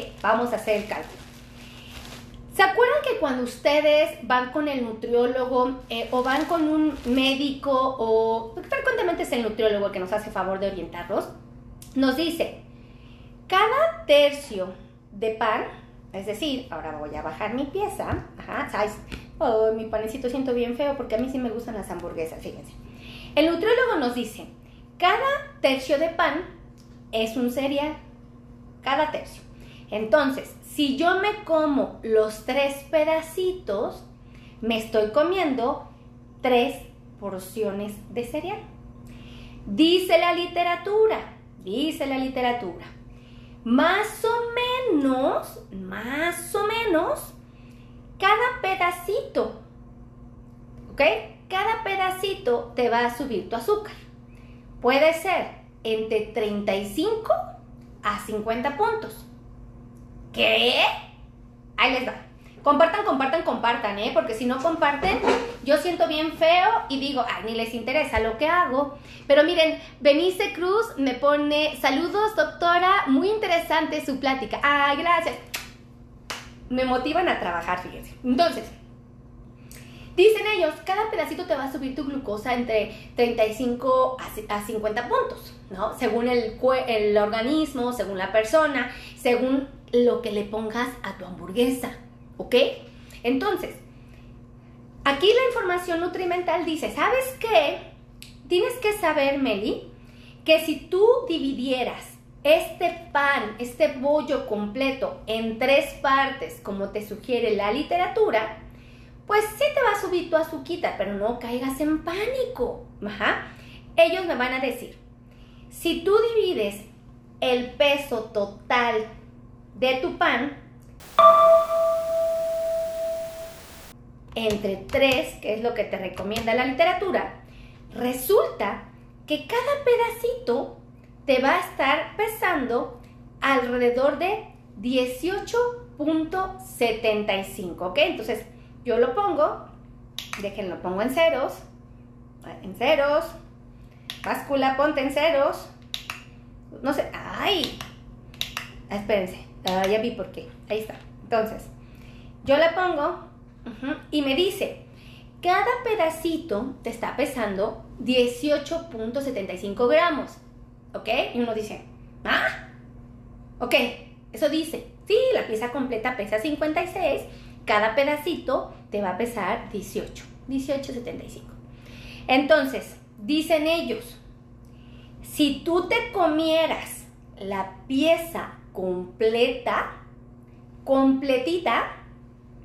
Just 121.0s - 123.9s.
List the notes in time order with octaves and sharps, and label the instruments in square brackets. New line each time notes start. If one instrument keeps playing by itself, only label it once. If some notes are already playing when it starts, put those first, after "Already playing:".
[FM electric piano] E5 [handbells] D6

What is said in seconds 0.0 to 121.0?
Vamos a hacer el cálculo. ¿Se acuerdan que cuando ustedes van con el nutriólogo eh, o van con un médico o frecuentemente es el nutriólogo el que nos hace favor de orientarlos, nos dice, cada tercio de pan, es decir, ahora voy a bajar mi pieza, ajá. Oh, mi panecito siento bien feo porque a mí sí me gustan las hamburguesas, fíjense. El nutriólogo nos dice, cada tercio de pan es un cereal, cada tercio. Entonces, si yo me como los tres pedacitos, me estoy comiendo tres porciones de cereal. Dice la literatura, dice la literatura, más o menos, más o menos, cada pedacito, ¿ok? Cada pedacito te va a subir tu azúcar. Puede ser entre 35 a 50 puntos. ¿Qué? Ahí les va. Compartan, compartan, compartan, ¿eh? Porque si no comparten, yo siento bien feo y digo, ay, ni les interesa lo que hago. Pero miren, Benice Cruz me pone, saludos, doctora, muy interesante su plática. Ay, gracias. Me motivan a trabajar, fíjense. Entonces, Dicen ellos, cada pedacito te va a subir tu glucosa entre 35 a 50 puntos, ¿no? Según el, el organismo, según la persona, según lo que le pongas a tu hamburguesa, ¿ok? Entonces, aquí la información nutrimental dice, ¿sabes qué? Tienes que saber, Meli, que si tú dividieras este pan, este bollo completo en tres partes, como te sugiere la literatura, pues sí te va a subir tu azuquita, pero no caigas en pánico. Ajá. Ellos me van a decir, si tú divides el peso total de tu pan